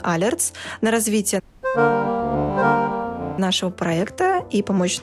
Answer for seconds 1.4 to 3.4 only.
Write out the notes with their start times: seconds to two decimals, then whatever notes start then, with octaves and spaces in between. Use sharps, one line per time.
1.64 C5
1.75 D3 A#3 A#4
1.90 G3
2.04 A#3
2.19 D2
2.33 D3
2.48 G3
2.57 C5
2.61 D3 A#3 A#4
2.76 G3
2.89 A#3
3.03 F2
3.19 D3